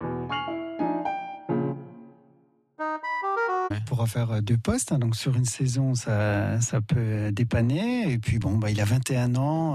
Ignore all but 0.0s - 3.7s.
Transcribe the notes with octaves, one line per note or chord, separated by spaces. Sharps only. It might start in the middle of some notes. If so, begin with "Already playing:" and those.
E2 B2
G#5 C#6 F6 C7 F7 F#7
E4
F3 D4 D#4 E5 G#5
G5
A#1 A#2 C#3 F3
D#4
B5
G4
A#4
F#4